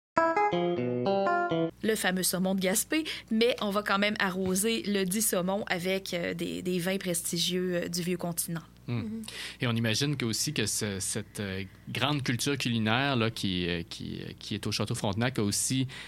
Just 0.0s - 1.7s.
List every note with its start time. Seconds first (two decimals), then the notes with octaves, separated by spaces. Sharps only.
0.18 E4
0.37 G#4
0.53 F3
0.78 B2
1.06 G3
1.27 F4
1.51 E3